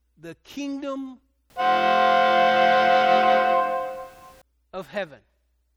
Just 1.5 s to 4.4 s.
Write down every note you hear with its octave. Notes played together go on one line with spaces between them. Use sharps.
C5 F5 F#5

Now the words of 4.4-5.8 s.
of heaven.